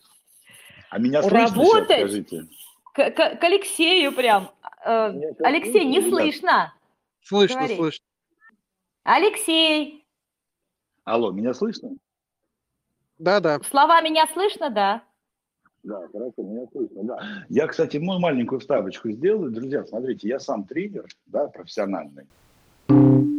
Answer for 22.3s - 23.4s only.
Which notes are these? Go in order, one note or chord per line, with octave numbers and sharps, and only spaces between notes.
C3 D4